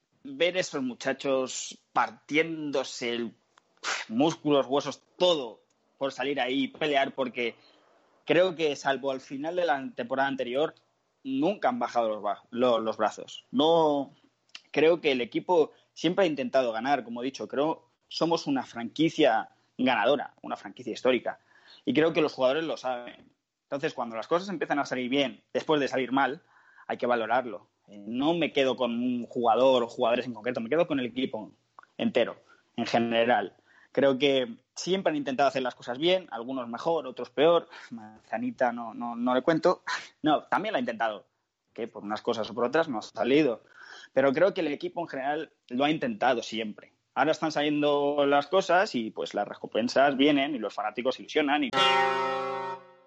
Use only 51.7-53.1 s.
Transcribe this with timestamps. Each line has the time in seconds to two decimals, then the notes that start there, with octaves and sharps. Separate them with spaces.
51.73 C3 F#3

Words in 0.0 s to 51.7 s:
ver esos muchachos partiéndose músculos, huesos, todo por salir ahí y pelear, porque creo que salvo al final de la temporada anterior, nunca han bajado los, los, brazos. No creo que el equipo siempre ha intentado ganar, como he dicho, creo somos una franquicia ganadora, una franquicia histórica. Y creo que los jugadores lo saben. Entonces, cuando las cosas empiezan a salir bien, después de salir mal, hay que valorarlo. No me quedo con un jugador o jugadores en concreto, me quedo con el equipo entero, en general. Creo que siempre han intentado hacer las cosas bien, algunos mejor, otros peor. Manzanita no, no, no le cuento. No, también lo ha intentado, que por unas cosas o por otras no ha salido. Pero creo que el equipo en general lo ha intentado siempre. Ahora están saliendo las cosas y pues las recompensas vienen y los fanáticos ilusionan y